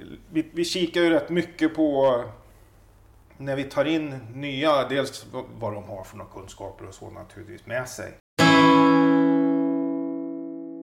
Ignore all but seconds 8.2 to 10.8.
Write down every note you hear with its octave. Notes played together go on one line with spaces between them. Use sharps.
E3 C#4 E4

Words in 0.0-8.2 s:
vi, vi kikar ju rätt mycket på när vi tar in nya, dels vad, vad de har för några kunskaper och så naturligtvis med sig.